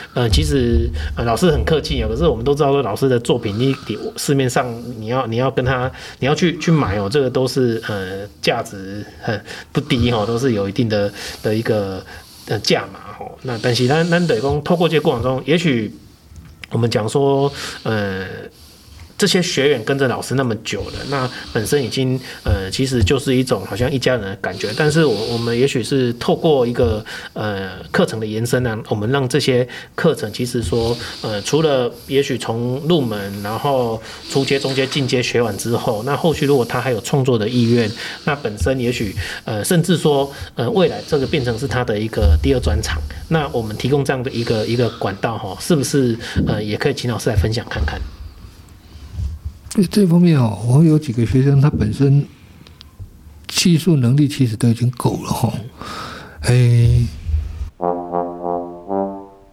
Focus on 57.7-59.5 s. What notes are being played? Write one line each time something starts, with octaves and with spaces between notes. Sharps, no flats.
F2
F2
F2
G2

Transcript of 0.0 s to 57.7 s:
呃，其实呃老师很客气啊，可是我们都知道说老师的作品，你市面上你要你要跟他你要去去买哦，这个都是呃价值很不低哈，都是有一定的的一个呃价码哈。那但是咱咱得工，透过这个过程中，也许我们讲说呃。这些学员跟着老师那么久了，那本身已经呃，其实就是一种好像一家人的感觉。但是我我们也许是透过一个呃课程的延伸呢，我们让这些课程其实说呃，除了也许从入门，然后初阶、中阶、进阶学完之后，那后续如果他还有创作的意愿，那本身也许呃，甚至说呃，未来这个变成是他的一个第二专长，那我们提供这样的一个一个管道哈，是不是呃，也可以请老师来分享看看？这方面哦，我有几个学生，他本身技术能力其实都已经够了哈。哎，